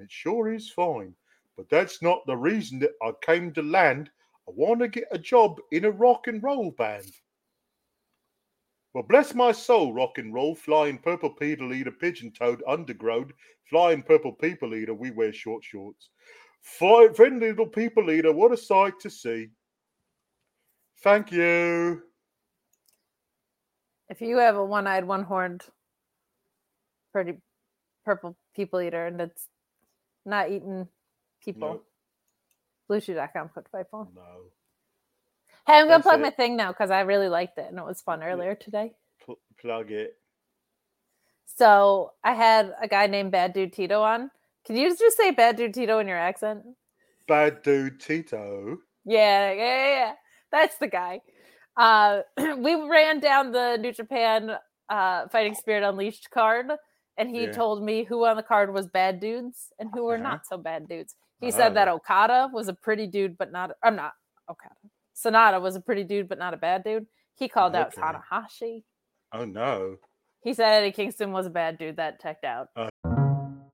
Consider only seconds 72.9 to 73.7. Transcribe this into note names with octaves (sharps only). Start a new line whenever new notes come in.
E2
A#2
C#3